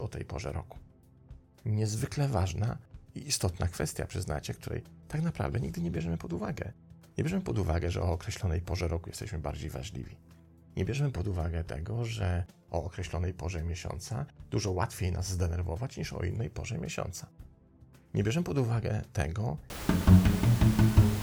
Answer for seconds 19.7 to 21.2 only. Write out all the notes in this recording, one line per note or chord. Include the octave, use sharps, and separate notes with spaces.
F2
F#2
G#2
A#2
A2
A2
G#2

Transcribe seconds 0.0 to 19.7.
o tej porze roku. Niezwykle ważna i istotna kwestia, przyznacie, której tak naprawdę nigdy nie bierzemy pod uwagę. Nie bierzemy pod uwagę, że o określonej porze roku jesteśmy bardziej wrażliwi. Nie bierzemy pod uwagę tego, że o określonej porze miesiąca dużo łatwiej nas zdenerwować niż o innej porze miesiąca. Nie bierzemy pod uwagę tego,